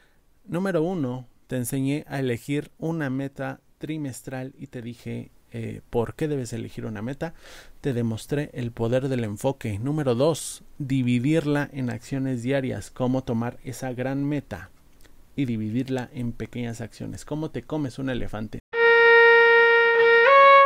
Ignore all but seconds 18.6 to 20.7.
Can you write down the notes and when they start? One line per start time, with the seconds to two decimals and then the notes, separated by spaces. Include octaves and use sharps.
18.77 A#4
19.96 A#4
20.26 C#5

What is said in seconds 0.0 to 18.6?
Número uno, te enseñé a elegir una meta trimestral y te dije eh, por qué debes elegir una meta. Te demostré el poder del enfoque. Número dos, dividirla en acciones diarias. Cómo tomar esa gran meta y dividirla en pequeñas acciones. ¿Cómo te comes un elefante?